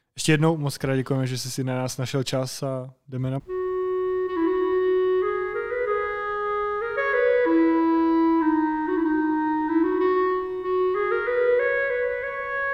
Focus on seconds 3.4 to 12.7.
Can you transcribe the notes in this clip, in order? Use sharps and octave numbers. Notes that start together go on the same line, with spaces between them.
F#4
F#4
E4
F#4
G#4
A#4
B4
G#4
A#4
C#5
B4
E4
D#4
F#4
E4
D#4
E4
F#4
F#4
F#4
G#4
A#4
B4
C#5
B4
C#5